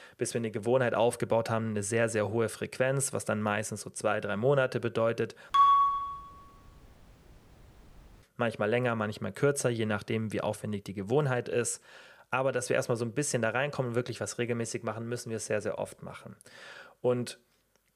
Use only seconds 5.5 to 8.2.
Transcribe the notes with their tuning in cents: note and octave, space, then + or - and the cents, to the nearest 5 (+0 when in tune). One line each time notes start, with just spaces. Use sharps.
C#6 +15